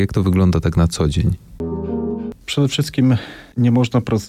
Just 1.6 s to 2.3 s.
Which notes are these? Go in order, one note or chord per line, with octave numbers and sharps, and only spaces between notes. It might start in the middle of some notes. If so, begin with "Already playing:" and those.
Already playing: E2
G3
A#3
G#3